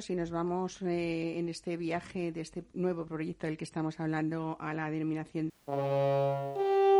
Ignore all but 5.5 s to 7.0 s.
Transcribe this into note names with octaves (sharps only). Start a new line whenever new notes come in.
C#3
G4